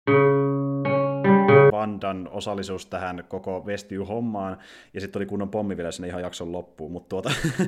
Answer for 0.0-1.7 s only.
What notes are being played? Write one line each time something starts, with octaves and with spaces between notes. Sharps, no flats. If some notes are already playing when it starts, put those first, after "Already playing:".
C#3
C#4
G3
C#3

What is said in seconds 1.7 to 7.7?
Vandan osallisuus tähän koko Westview-hommaan, ja sitten oli kunnon pommi vielä sinne ihan jakson loppuun, mutta tuota,